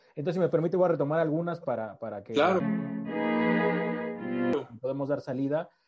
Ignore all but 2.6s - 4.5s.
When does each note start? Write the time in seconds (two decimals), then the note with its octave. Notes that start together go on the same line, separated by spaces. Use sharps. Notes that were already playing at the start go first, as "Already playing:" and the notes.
Already playing: C#3 F3 A3
3.08 F3 A#3 D#4 G#4 B4
4.19 B2 G3 C4 F4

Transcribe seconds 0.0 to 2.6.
Entonces, si me permite, voy a retomar algunas para, para que